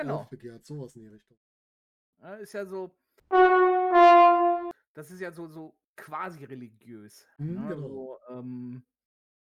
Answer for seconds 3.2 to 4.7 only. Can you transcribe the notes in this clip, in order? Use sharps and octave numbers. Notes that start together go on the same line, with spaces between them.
F#4
F4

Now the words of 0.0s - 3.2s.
aufbegehrt, sowas in die Richtung. Ja, ist ja so,